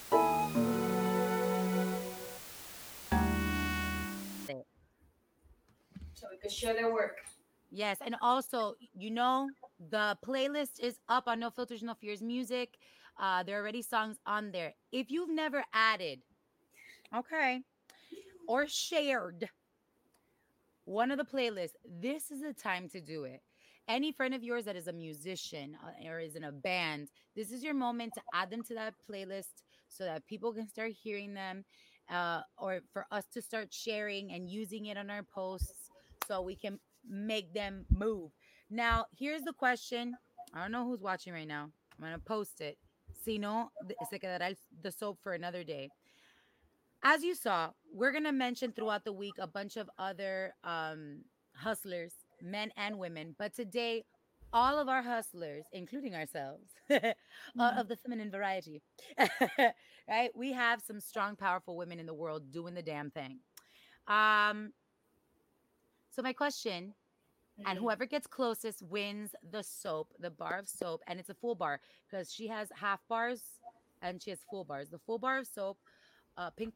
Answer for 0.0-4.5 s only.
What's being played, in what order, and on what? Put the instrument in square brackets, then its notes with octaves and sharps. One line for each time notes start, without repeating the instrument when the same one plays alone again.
[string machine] D#2 D#6 [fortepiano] E4 A4 B5 [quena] G#5
[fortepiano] A#2 [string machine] F#3 B4 F#5 [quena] A4
[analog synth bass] D#2 [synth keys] G3 D4 E4 [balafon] A3 F#5 A#5 [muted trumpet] F#4